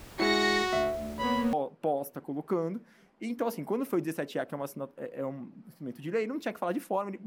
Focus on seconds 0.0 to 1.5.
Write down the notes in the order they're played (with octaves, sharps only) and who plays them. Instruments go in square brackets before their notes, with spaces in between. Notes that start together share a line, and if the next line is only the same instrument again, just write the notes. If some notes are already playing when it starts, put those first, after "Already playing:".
[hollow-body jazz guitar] G#3 E4 [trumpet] F#4 [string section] A#6 C#7
[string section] D2 [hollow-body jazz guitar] E5
[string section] A#3 B3 C#5 [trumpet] B5